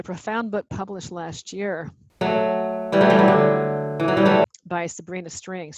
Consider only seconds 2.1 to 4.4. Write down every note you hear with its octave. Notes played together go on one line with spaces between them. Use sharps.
F#3 A3
E3 G3
F#3 A3
E3 G3
F#3
D3
E3
F#3
E3 G3
F#3 A3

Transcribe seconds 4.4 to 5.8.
by Sabrina Strings.